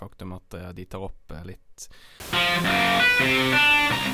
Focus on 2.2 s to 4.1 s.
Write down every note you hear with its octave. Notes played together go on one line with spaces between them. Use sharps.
F3
F#2 A#3
B4
C3
D4
C2 A#5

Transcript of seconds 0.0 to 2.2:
faktum at eh, de tar opp eh, litt